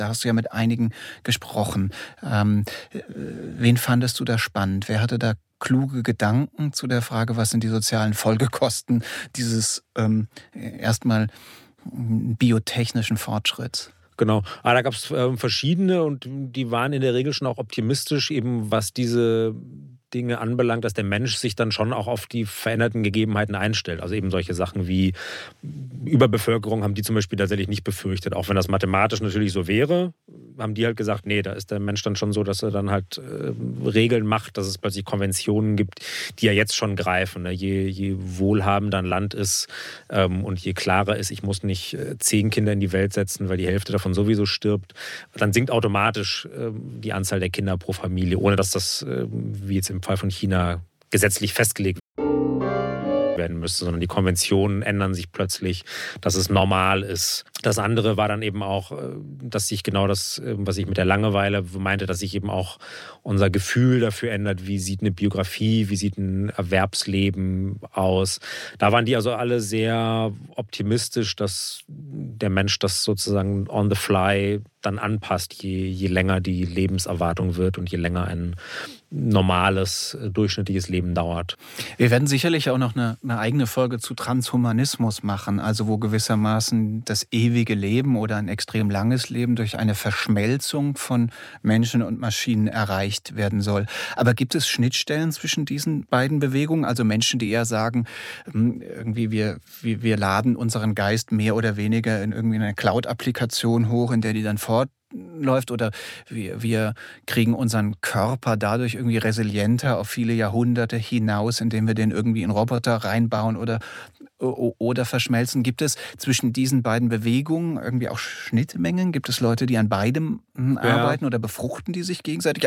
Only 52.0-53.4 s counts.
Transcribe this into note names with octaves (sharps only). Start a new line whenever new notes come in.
C2 C4 D4 A4 A#4
G#3 G4 C5 D5 F5 C#6
G#2 D3 B3 G#4 C#5 D5